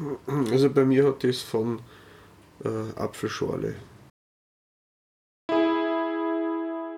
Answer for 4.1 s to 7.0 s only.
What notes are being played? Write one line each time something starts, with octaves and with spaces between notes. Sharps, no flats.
E4 G#4